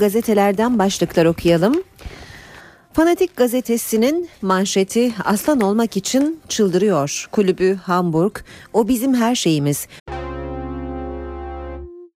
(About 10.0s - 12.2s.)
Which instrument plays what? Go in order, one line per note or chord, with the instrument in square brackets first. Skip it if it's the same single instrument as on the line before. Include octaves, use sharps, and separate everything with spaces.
[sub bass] C#2 [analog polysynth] C#3 C4 [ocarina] F4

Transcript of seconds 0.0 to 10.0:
Gazetelerden başlıklar okuyalım. Fanatik gazetesinin manşeti aslan olmak için çıldırıyor. Kulübü Hamburg, o bizim her şeyimiz.